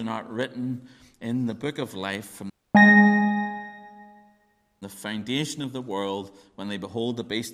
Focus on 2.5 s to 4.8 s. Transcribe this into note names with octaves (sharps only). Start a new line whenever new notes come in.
G#3 G#5 A#6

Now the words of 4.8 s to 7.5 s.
the foundation of the world, when they behold the beast